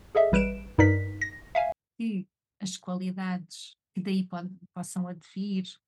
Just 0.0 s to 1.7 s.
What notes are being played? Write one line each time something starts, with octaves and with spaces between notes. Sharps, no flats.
G#4 A4 D#5 E5
A1 G3 B4 D7 E7
G2 D#4 A#4 B4 D5 B6
A#6
E5 F5 G#5